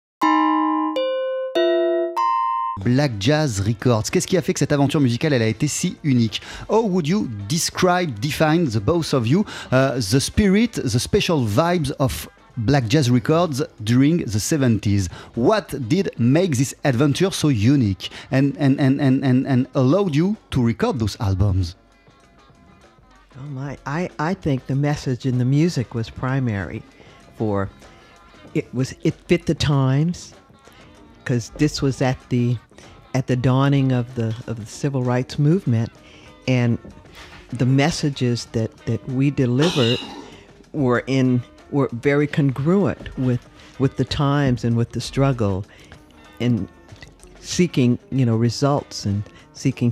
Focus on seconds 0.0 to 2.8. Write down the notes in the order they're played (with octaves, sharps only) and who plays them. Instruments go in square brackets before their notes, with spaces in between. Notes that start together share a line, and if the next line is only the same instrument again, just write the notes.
[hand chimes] D#4 G#5 B5 C6
C5
F4 B4 E5
A#5 C6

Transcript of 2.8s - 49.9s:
Black Jazz Records? Qu'est-ce qui a fait que cette aventure musicale elle a été si unique? How would you describe, define the both of you, uh, the spirit, the special vibes of Black Jazz Records during the 70s. What did make this adventure so unique and, and, and, and, and, and allowed you to record those albums? Oh my! I, I think the message in the music was primary, for it was it fit the times, because this was at the at the dawning of the of the civil rights movement, and the messages that that we delivered were in were very congruent with with the times and with the struggle, and seeking you know results and seeking